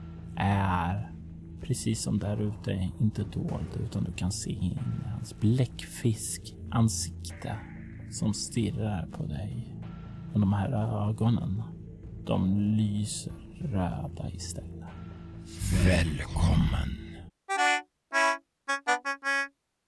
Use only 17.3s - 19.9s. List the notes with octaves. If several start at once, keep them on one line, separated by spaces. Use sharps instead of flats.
G4
D4 F#4
C#4 E4
C#4
B3 D4
C#4
C#4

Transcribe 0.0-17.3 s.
är precis som där ute inte dolt utan du kan se in i hans bläckfisk ansikte som stirrar på dig. Och de här ögonen, de lyser röda istället. Välkommen,